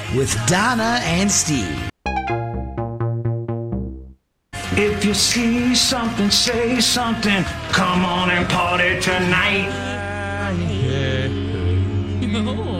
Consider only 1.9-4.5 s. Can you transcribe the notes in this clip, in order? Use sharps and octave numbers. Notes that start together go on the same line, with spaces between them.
C2 G#5
G5
A#2 F5 G#5
C2
A#2
A#2
A#2
A#2
C2